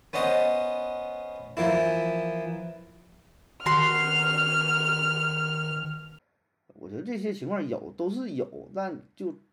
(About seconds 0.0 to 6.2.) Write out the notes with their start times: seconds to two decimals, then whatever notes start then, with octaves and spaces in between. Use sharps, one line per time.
0.13 B3 C#4 C5 D#5 F#5
1.57 E3 F3 A#3 E4
3.66 D#3 F#4 C6 F6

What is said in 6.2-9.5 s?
我觉得这些情况有都是有，但就